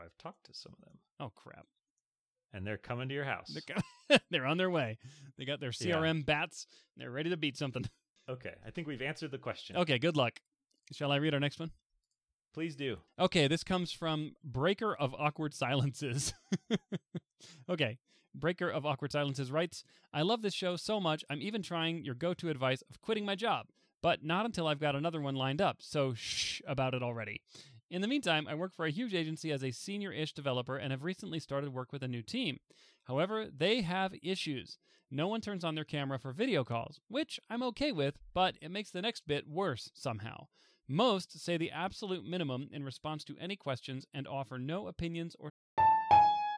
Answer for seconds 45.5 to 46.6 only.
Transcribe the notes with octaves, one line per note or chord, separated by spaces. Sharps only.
A5
G#5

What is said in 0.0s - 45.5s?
I've talked to some of them, oh crap. and they're coming to your house. They're, on their way. They got their CRM bats. And they're ready to beat something. Okay, I think we've answered the question. Okay, good luck. Shall I read our next one? Please do. Okay, this comes from Breaker of Awkward Silences. okay, Breaker of Awkward Silences writes I love this show so much, I'm even trying your go to advice of quitting my job, but not until I've got another one lined up, so shh about it already. In the meantime, I work for a huge agency as a senior ish developer and have recently started work with a new team. However, they have issues. No one turns on their camera for video calls, which I'm okay with, but it makes the next bit worse somehow. Most say the absolute minimum in response to any questions and offer no opinions or